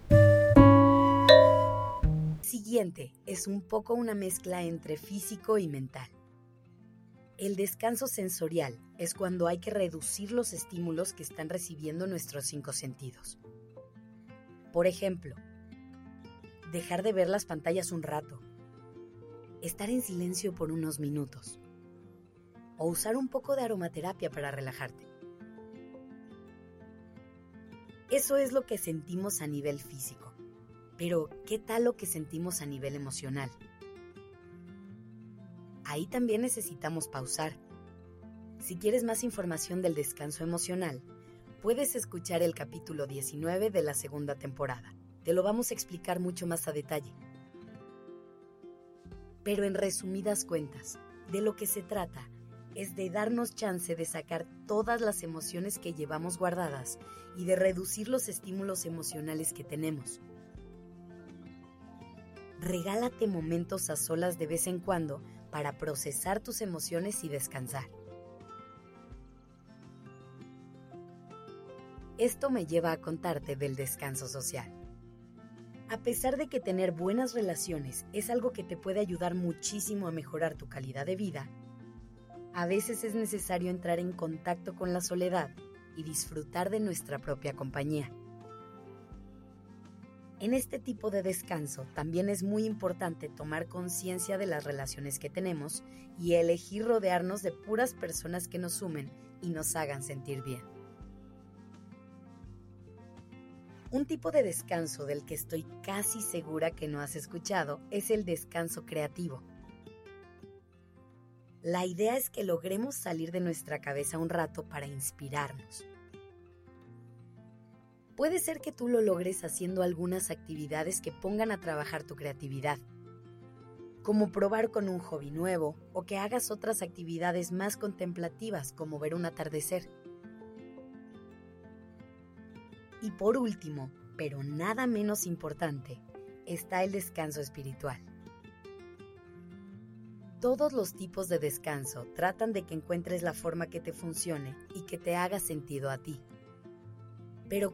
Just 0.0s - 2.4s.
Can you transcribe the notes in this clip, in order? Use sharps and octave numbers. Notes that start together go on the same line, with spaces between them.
G#2 D5
G#2 C#4 E4 B5
C5 D5 D#5
D#3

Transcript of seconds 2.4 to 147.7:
siguiente es un poco una mezcla entre físico y mental. El descanso sensorial es cuando hay que reducir los estímulos que están recibiendo nuestros cinco sentidos. Por ejemplo, dejar de ver las pantallas un rato, estar en silencio por unos minutos o usar un poco de aromaterapia para relajarte. Eso es lo que sentimos a nivel físico, pero ¿qué tal lo que sentimos a nivel emocional? Ahí también necesitamos pausar. Si quieres más información del descanso emocional, puedes escuchar el capítulo 19 de la segunda temporada. Te lo vamos a explicar mucho más a detalle. Pero en resumidas cuentas, de lo que se trata es de darnos chance de sacar todas las emociones que llevamos guardadas y de reducir los estímulos emocionales que tenemos. Regálate momentos a solas de vez en cuando para procesar tus emociones y descansar. Esto me lleva a contarte del descanso social. A pesar de que tener buenas relaciones es algo que te puede ayudar muchísimo a mejorar tu calidad de vida, a veces es necesario entrar en contacto con la soledad y disfrutar de nuestra propia compañía. En este tipo de descanso también es muy importante tomar conciencia de las relaciones que tenemos y elegir rodearnos de puras personas que nos sumen y nos hagan sentir bien. Un tipo de descanso del que estoy casi segura que no has escuchado es el descanso creativo. La idea es que logremos salir de nuestra cabeza un rato para inspirarnos. Puede ser que tú lo logres haciendo algunas actividades que pongan a trabajar tu creatividad, como probar con un hobby nuevo o que hagas otras actividades más contemplativas como ver un atardecer. Y por último, pero nada menos importante, está el descanso espiritual. Todos los tipos de descanso tratan de que encuentres la forma que te funcione y que te haga sentido a ti. Pero